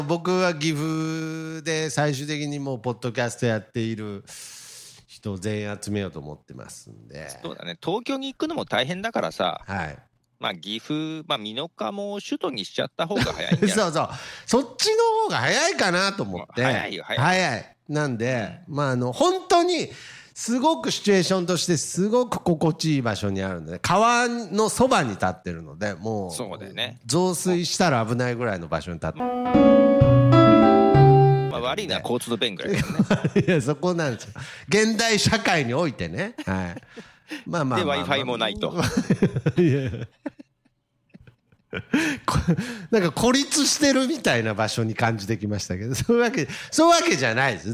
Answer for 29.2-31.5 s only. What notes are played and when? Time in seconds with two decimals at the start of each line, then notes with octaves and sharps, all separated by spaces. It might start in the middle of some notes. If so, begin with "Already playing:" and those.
Already playing: B3
29.45 B3
29.54 A3 C#4 D4
30.00 B2 C#4
30.32 E4
30.47 A3 D4
30.62 G4
30.94 C#3 G4